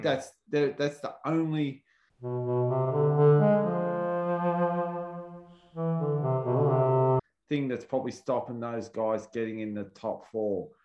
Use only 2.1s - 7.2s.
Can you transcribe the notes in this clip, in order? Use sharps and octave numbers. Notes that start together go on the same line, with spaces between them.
B2
B2
C3
C3
D3
D3
G#3
F3
E3
D3
C3
B2
D3
C3